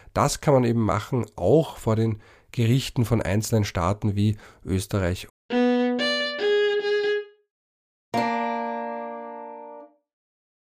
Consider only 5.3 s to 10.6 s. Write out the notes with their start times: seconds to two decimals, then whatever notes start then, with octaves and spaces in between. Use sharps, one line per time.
5.51 B3
5.99 D5
6.38 G#4
6.82 G#4
8.14 A#3 D4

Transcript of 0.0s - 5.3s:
Das kann man eben machen, auch vor den Gerichten von einzelnen Staaten wie Österreich